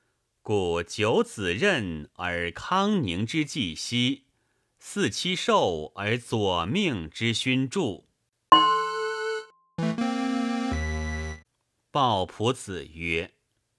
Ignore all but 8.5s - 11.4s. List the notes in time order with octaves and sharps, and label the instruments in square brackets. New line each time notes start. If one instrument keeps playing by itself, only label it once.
[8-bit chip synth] A4 F#6 [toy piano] C6
[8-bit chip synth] E3 A3
A#3 C4
D#2 B6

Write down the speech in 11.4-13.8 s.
鲍仆子曰